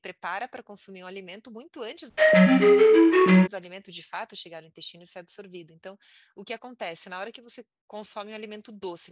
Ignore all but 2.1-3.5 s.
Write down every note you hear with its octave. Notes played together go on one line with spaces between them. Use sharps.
D#5
F#3
C4
G#4
A4
E4
F#4
F#3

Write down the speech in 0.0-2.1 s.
prepara para consumir um alimento muito antes